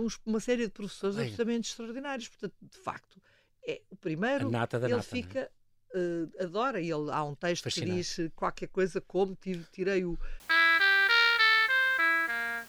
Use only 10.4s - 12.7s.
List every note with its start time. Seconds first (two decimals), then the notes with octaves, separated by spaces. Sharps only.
10.49 E4
10.79 G4
11.09 A#4
11.38 A4
11.68 C5
11.98 E4
12.28 A#3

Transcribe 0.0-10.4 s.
uma série de professores Ai. absolutamente extraordinários. Portanto, de facto, é o primeiro... Ele nata, fica... Uh, adora, e ele, há um texto Fascinante. que diz qualquer coisa como tive, tirei o...